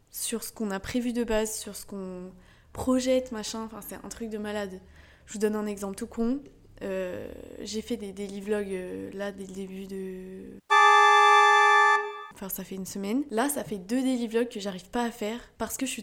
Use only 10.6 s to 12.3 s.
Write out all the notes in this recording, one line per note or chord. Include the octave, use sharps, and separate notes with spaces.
G#4 A5 D6